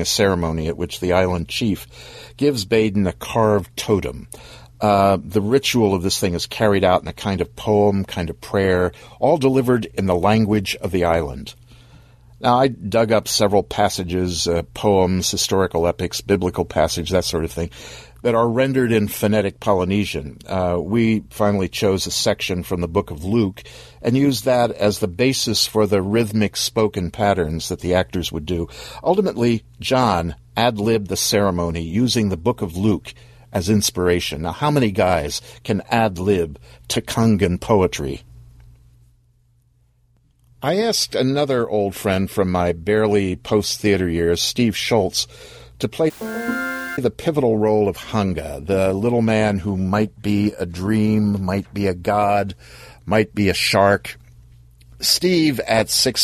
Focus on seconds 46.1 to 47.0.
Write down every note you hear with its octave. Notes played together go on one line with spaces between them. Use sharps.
A3 F4 C5 F5
A#3
C4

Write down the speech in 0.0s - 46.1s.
ceremony at which the island chief gives Baden a carved totem. Uh, the ritual of this thing is carried out in a kind of poem, kind of prayer, all delivered in the language of the island. Now, I dug up several passages, uh, poems, historical epics, biblical passage, that sort of thing, that are rendered in phonetic Polynesian. Uh, we finally chose a section from the book of Luke and used that as the basis for the rhythmic spoken patterns that the actors would do. Ultimately, John ad libbed the ceremony using the book of Luke as inspiration. Now, how many guys can ad lib Takangan poetry? I asked another old friend from my barely post theater years, Steve Schultz, to play